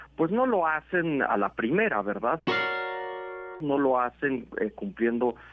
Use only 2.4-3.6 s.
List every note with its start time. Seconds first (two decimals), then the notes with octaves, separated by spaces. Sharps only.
2.48 F#4 A#4 C#5 D5 F5